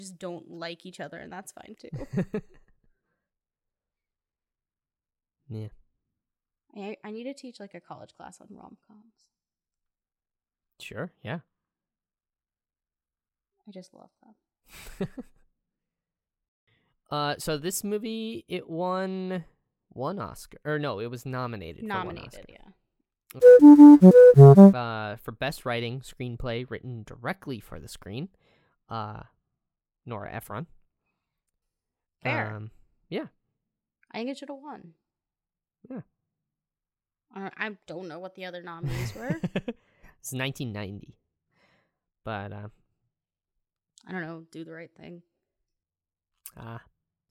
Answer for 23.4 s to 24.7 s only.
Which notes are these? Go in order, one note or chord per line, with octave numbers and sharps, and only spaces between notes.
B4
D4
D4
F#3
B4
C#3
G3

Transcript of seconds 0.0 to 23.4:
just don't like each other, and that's fine too. yeah. I, I need to teach like a college class on rom coms. Sure. Yeah. I just love them. uh, so this movie it won one Oscar, or no, it was nominated. for one Nominated, yeah.